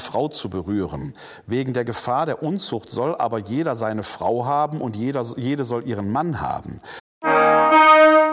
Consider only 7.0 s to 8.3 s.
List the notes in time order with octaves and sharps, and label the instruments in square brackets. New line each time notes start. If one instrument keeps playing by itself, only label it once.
[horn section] D#3 A#3 C#4 D#4
D#4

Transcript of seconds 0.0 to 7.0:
Frau zu berühren. Wegen der Gefahr der Unzucht soll aber jeder seine Frau haben und jeder, jede soll ihren Mann haben.